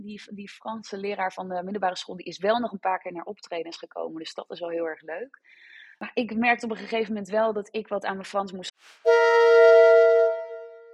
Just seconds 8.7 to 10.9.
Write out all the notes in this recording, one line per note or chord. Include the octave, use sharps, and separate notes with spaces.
A#4 E5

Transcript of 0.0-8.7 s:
Die, die Franse leraar van de middelbare school die is wel nog een paar keer naar optredens gekomen. Dus dat is wel heel erg leuk. Maar ik merkte op een gegeven moment wel dat ik wat aan mijn Frans moest